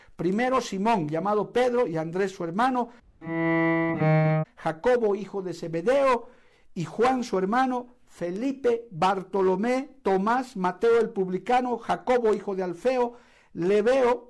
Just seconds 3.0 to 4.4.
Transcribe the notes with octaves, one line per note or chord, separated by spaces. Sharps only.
E3
D#3